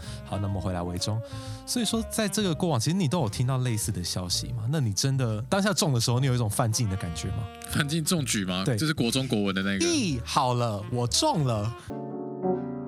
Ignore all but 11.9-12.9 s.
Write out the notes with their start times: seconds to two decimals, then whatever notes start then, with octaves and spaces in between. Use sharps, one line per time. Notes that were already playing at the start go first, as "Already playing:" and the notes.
Already playing: C#3 F#3 A3 D4
12.10 C#3 F#3 A3 D4
12.42 E2 C#3 F#3 G3 C#4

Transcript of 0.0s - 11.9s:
好，那么回来为中。所以说，在这个过往，其实你都有听到类似的消息嘛？那你真的当下中的时候，你有一种犯禁的感觉吗？犯禁中举吗？对，就是国中国文的那个。咦，好了，我中了，